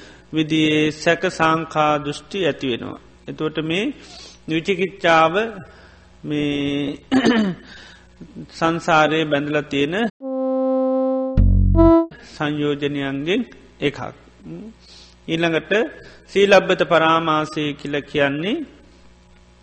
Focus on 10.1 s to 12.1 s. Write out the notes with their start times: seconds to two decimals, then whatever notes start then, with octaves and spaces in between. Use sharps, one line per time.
10.23 C4
11.37 F#1
11.76 E4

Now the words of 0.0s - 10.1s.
විදියේ සැක සංකා දෘෂ්ටි ඇතිවෙනවා. එතුවට මේ නිවිචිකිච්චාව මේ සංසාරයේ බැඳල තියෙන